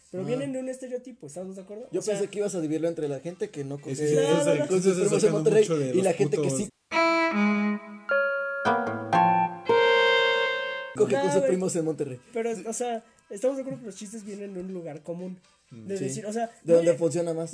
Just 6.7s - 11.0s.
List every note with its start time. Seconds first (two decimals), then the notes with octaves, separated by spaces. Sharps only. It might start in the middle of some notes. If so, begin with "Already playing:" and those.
6.92 E4
7.34 G#3
8.09 C#5 F6
8.65 A#3 B3 G5
8.87 A2
9.13 F3 C#5 G5 A5
9.69 A#4 C5 C#5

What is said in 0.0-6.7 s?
Pero vienen de un estereotipo, ¿estamos de acuerdo? Yo O sea, pensé que ibas a dividirlo entre la gente que no coge Es que con no, sus primos en Monterrey y la gente que putos, sí ¿no?